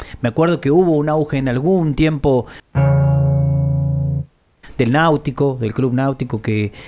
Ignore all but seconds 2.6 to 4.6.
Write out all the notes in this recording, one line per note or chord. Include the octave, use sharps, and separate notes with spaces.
E2 C#3 C#5